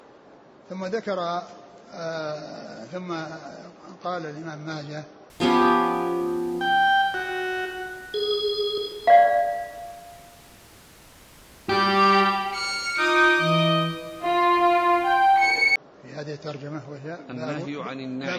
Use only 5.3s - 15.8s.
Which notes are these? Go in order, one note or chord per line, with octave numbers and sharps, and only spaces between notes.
F3 B3 C#4 G4
G5
F#4
G#4
D5 F5
G3 G4
F6 C#7
D#4 F4 D6 D#6
E3 D#5
F4
F4
G5
C#7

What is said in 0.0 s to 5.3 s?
ثم ذكر آه ثم قال الإمام ماجه